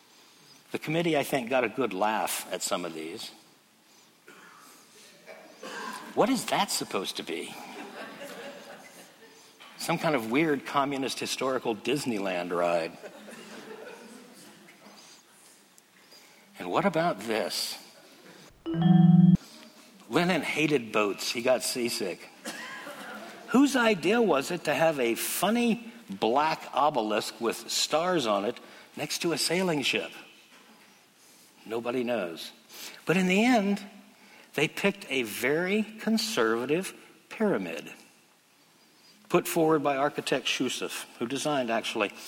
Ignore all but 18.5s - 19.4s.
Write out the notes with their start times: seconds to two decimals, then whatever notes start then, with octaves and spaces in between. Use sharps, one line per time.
18.66 E4
18.74 E3
18.82 F#3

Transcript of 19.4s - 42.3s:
Lenin hated boats. He got seasick. Whose idea was it to have a funny black obelisk with stars on it next to a sailing ship? Nobody knows. But in the end, they picked a very conservative pyramid put forward by architect Shchusev, who designed actually